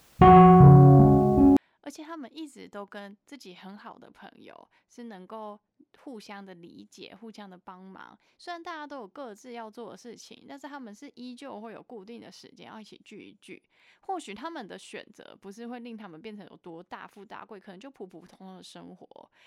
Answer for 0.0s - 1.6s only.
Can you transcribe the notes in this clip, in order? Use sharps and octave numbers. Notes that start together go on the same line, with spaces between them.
F3 F#4
C#3
G#3
C#4